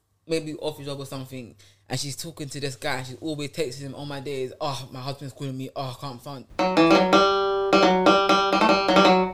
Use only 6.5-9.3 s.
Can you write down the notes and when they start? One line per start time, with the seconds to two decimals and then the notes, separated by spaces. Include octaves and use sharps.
6.59 F#3
6.77 E3
6.91 G3
6.95 F#3
7.13 G3
7.73 G3
7.83 F#3
8.06 G3
8.29 G3
8.53 G3
8.61 A3
8.69 G3
8.88 F#3
8.96 G3
9.05 F#3